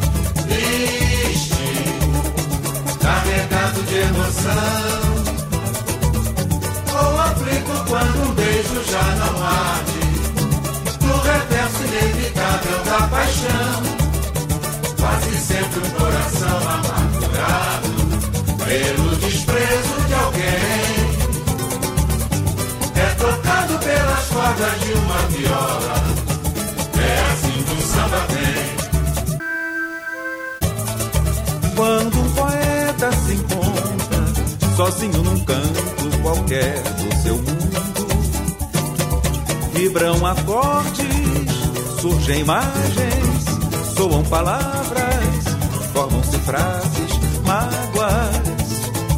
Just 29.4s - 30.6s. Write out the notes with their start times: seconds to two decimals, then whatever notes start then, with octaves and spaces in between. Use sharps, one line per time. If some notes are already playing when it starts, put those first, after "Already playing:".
Already playing: E4 G6
29.73 E4
30.12 C5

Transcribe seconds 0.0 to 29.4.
triste, carregado de emoção, ou aflito quando um beijo já não arde, no reverso inevitável da paixão, quase sempre um coração amargurado pelo desprezo de alguém. É tocado pelas cordas de uma viola. Samba